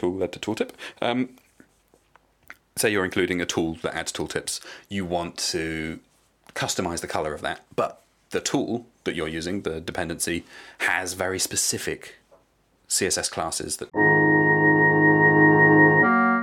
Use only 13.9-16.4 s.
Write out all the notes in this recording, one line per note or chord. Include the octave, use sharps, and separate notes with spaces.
F2 G#2 D#3 D#4 A#5
F#3 A#3